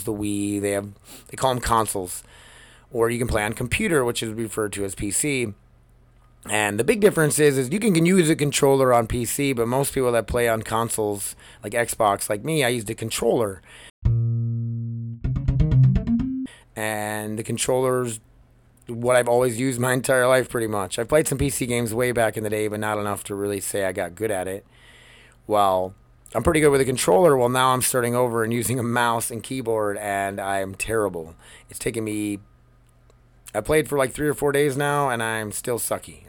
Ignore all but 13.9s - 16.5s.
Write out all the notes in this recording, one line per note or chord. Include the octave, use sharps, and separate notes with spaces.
A#2
C3
C#3
C#3
D#3
C3
F#3
A3
A#3
C4